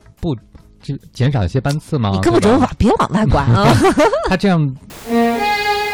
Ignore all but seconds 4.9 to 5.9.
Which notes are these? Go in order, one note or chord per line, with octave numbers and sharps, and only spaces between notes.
A#3
G#4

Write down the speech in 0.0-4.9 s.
不就减少一些班次吗？你根本就别往外管啊！他这样